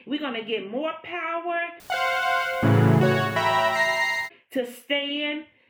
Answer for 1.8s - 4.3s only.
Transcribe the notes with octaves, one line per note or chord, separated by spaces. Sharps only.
C5 F5 F#5
A2 C#3 E3 F#3
F#4 C#5
E5 G5 A#5 B5
A#5 A#6 C7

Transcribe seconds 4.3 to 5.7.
to stand.